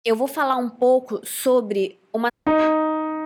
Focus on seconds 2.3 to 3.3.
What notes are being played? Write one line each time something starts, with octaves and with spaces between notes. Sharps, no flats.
D#4